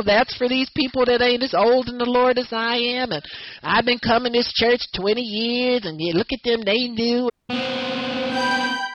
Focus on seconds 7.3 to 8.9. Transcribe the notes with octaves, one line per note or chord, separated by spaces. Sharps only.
B3 C4
G5 B5 G6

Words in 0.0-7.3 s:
that's for these people that ain't as old in the lord as i am. And i've been coming to this church twenty years and you look at them they knew